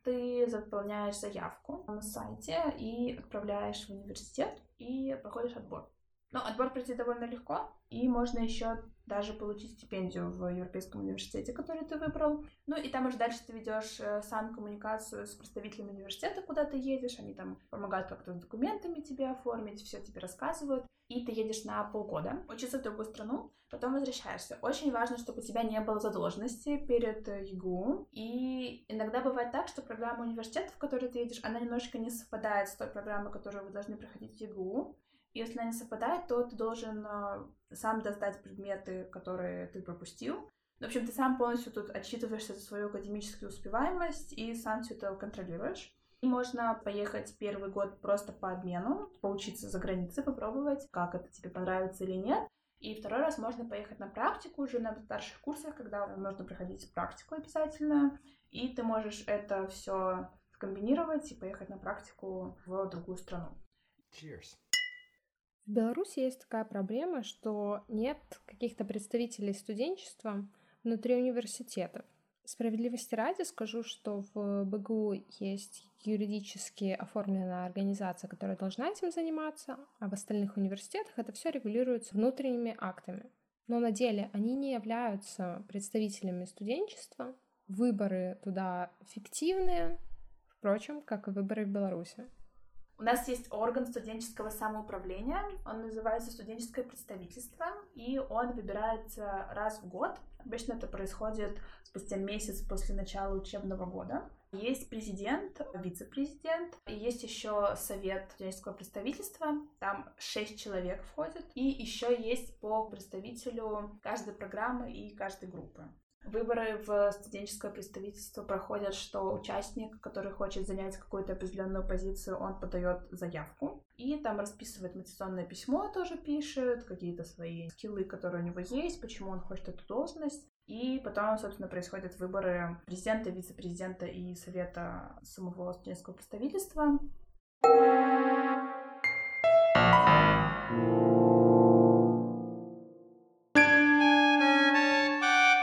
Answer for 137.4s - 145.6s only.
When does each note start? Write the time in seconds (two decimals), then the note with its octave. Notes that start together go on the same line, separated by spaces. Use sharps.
137.64 C4 C#4 A#4 G5
139.04 C7
139.44 E5
139.75 A#1
139.93 B5
140.07 G#1
140.68 A#2 D3 E3 F3
143.55 D4 G#6 D7
144.00 G#5
144.40 C#4 G#5
144.74 C#5 A5
145.22 F#5 G5 D6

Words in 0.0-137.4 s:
Ты заполняешь заявку на сайте и отправляешь в университет и проходишь отбор. Но отбор пройти довольно легко, и можно еще даже получить стипендию в Европейском университете, который ты выбрал. Ну и там уже дальше ты ведешь э, сам коммуникацию с представителями университета, куда ты едешь, они там помогают как-то с документами тебе оформить, все тебе рассказывают. И ты едешь на полгода, учиться в другую страну, потом возвращаешься. Очень важно, чтобы у тебя не было задолженности перед э, ЕГУ. И иногда бывает так, что программа университета, в которой ты едешь, она немножко не совпадает с той программой, которую вы должны проходить в ЕГУ. Если она не совпадает, то ты должен э, сам достать предметы, которые ты пропустил. В общем, ты сам полностью тут отчитываешься за свою академическую успеваемость и сам все это контролируешь. И можно поехать первый год просто по обмену, поучиться за границей, попробовать, как это тебе понравится или нет. И второй раз можно поехать на практику уже на старших курсах, когда нужно проходить практику обязательно. И ты можешь это все скомбинировать и поехать на практику в другую страну. Cheers. В Беларуси есть такая проблема, что нет каких-то представителей студенчества внутри университетов. Справедливости ради скажу, что в БГУ есть юридически оформленная организация, которая должна этим заниматься, а в остальных университетах это все регулируется внутренними актами. Но на деле они не являются представителями студенчества. Выборы туда фиктивные, впрочем, как и выборы в Беларуси. У нас есть орган студенческого самоуправления, он называется студенческое представительство, и он выбирается раз в год. Обычно это происходит спустя месяц после начала учебного года. Есть президент, вице-президент, и есть еще совет студенческого представительства, там шесть человек входит, и еще есть по представителю каждой программы и каждой группы. Выборы в студенческое представительство проходят, что участник, который хочет занять какую-то определенную позицию, он подает заявку и там расписывает мотивационное письмо, тоже пишет, какие-то свои скиллы, которые у него есть, почему он хочет эту должность. И потом, собственно, происходят выборы президента, вице-президента и совета самого студенческого представительства.